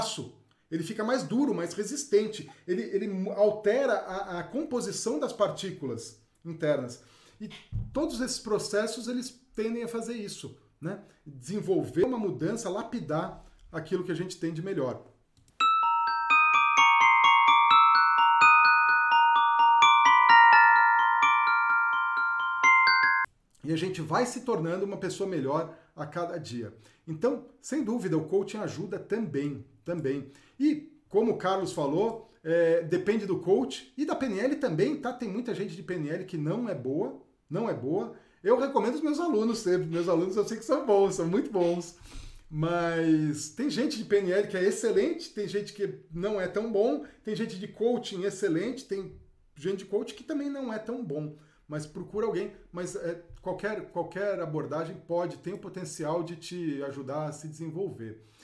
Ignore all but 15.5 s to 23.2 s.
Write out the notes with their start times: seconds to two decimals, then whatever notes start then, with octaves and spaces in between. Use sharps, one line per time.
15.60 E6 E7
15.83 A#5
16.07 G6
16.30 D#6 G6 D#7
16.54 A#5 D6 D7
16.77 A#5 C#6 C#7
17.00 A#5 C6 C7
17.24 A#5 C#6 C#7
17.47 A#5 D6 D7
17.71 D6 E6 E7
17.95 F#6
18.18 A#5
18.41 D#6 F#6 D#7
18.65 F#6
18.89 F#6
19.12 A#5
19.36 D6
19.59 A#5
19.82 C6 D6 D7
20.05 B5 C6 B6
20.29 A#5 F6 A#6
20.53 A5 F6 A6
20.76 F6
20.99 C6
21.22 C6 D6 D7
21.47 F6
21.70 F6
21.93 C6
22.17 F6
22.40 C6
22.63 A#5 C6 C7
22.87 F#6 G6
23.03 G#6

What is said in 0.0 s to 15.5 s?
aço. Ele fica mais duro, mais resistente. Ele, ele altera a, a composição das partículas internas. E todos esses processos eles tendem a fazer isso, né? Desenvolver uma mudança, lapidar aquilo que a gente tem de melhor.